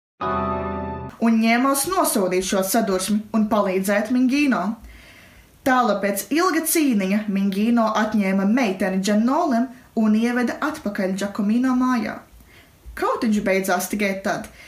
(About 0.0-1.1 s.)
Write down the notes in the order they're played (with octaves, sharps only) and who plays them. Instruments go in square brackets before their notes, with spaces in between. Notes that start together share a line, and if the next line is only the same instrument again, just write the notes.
[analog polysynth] E2 C3 A5 [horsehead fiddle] G3 [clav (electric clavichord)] C#4 E4 F#4 [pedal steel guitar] D#6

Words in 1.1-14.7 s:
un ņēmās nosodīt šo sadursmi un palīdzēt Mingīno. Tālāk pēc ilga cīniņa Mingīno atņēma meiteni Džanolim un ieveda atpakaļ Džakomino mājā. Kautiņš beidzās tikai tad,